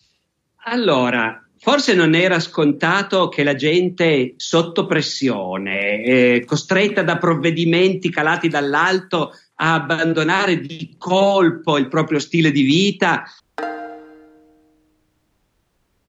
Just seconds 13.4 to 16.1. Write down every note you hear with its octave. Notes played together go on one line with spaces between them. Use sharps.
D#3 F5